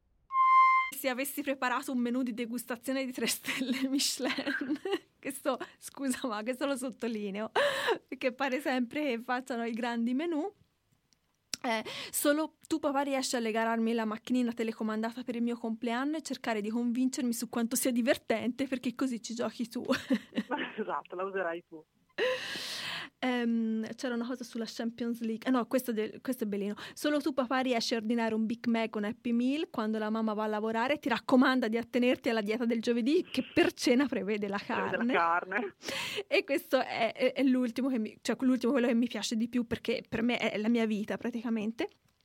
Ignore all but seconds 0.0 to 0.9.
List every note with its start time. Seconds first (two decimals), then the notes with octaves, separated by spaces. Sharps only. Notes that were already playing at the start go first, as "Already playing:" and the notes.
0.33 C6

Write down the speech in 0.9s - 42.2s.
se avessi preparato un menù di degustazione di tre stelle Michelin. questo, scusa ma questo lo sottolineo, perché pare sempre che facciano i grandi menù. Eh, solo tu papà riesci a legarmi la macchinina telecomandata per il mio compleanno e cercare di convincermi su quanto sia divertente perché così ci giochi tu. esatto, la userai tu. Um, c'era una cosa sulla Champions League. Eh no, questo, de- questo, è bellino. Solo tu, papà, riesci a ordinare un Big Mac un Happy Meal quando la mamma va a lavorare. Ti raccomanda di attenerti alla dieta del giovedì, che per cena prevede la carne. La carne. e questo è, è, è l'ultimo, che mi, cioè l'ultimo quello che mi piace di più perché per me è la mia vita praticamente.